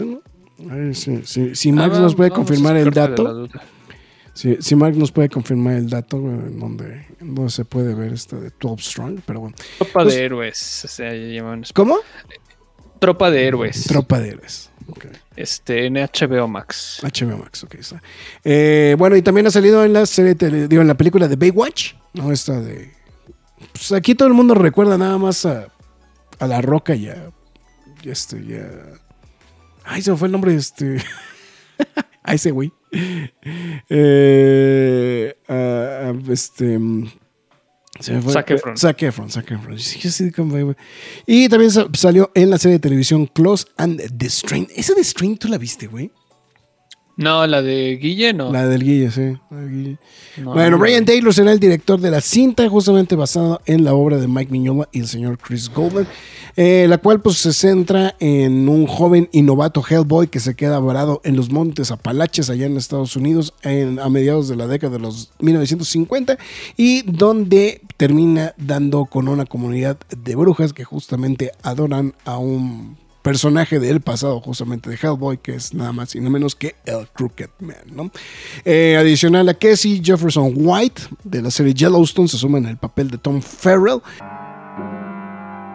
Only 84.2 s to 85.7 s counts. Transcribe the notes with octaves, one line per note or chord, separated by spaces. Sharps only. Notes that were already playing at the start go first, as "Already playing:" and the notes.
Already playing: G2 D3 G#3 D5 G#5 A#5
G2 F3 G#3
G#5
G5